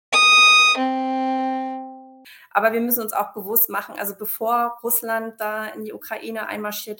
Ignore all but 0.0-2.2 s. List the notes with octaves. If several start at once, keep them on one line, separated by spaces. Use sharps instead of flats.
D#6
C4